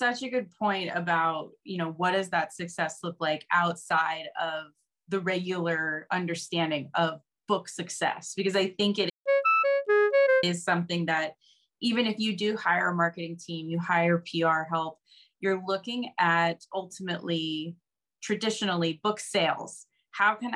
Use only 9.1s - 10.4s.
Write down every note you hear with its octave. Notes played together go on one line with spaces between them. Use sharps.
C#5
E6
C#5
G#4
C#5
C5